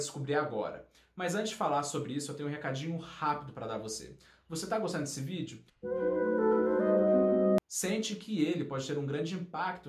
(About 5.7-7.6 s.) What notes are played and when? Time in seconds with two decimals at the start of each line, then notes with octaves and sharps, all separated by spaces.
5.83 F#3 B4
5.91 C5
6.00 D#4 B4
6.08 C5
6.16 A3 B4
6.38 F#4 A4
6.52 B4
6.58 D#4
6.66 C5
6.76 G3 D#5
6.94 F#4 D#5
7.13 C4
7.32 G3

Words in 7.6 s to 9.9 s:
Sente que ele pode ter um grande impacto